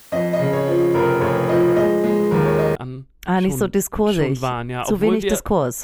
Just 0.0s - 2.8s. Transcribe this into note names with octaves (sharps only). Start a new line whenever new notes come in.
F2 D#5
D#5
C#3
C#5
F3
F1 A#4
F1 C#5
F3 D#5
G#3 D#5
G#3
D#2 A#4
C#5
D#5